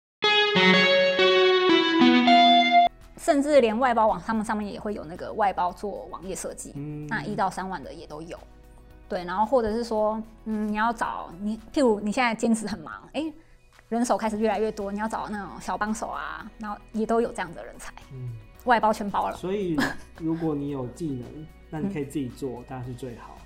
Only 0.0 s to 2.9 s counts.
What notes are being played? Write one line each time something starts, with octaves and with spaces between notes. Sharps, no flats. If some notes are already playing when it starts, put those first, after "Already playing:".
G#4
F#3
C#5
F#4
E4
B3
F5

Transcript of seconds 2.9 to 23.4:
甚至连外包网，他们上面也会有那个外包做网页设计，嗯、那一到三万的也都有。对，然后或者是说，嗯，你要找你，譬如你现在兼职很忙，哎、欸，人手开始越来越多，你要找那种小帮手啊，然后也都有这样的人才，嗯，外包全包了。所以，如果你有技能，那你可以自己做，当然是最好。